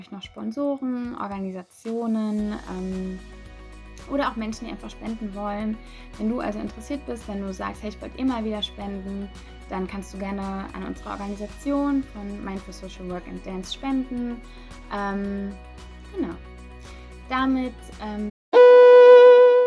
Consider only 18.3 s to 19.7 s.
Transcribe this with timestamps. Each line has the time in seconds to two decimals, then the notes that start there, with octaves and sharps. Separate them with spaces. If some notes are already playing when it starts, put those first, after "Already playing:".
18.53 B4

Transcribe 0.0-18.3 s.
ich noch Sponsoren, Organisationen, ähm, oder auch Menschen, die einfach spenden wollen. Wenn du also interessiert bist, wenn du sagst, hey, ich wollte immer wieder spenden, dann kannst du gerne an unsere Organisation von Mind for Social Work and Dance spenden. Ähm, genau. Damit ähm,